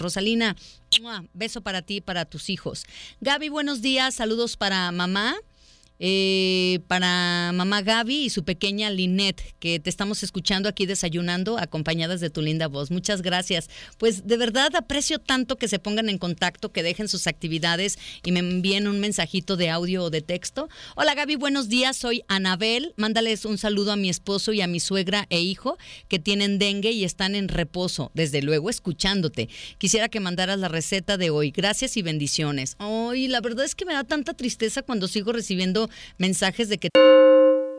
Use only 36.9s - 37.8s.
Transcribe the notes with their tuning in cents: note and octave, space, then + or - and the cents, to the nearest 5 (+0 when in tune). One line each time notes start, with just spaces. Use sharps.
D#4 -20 C5 +15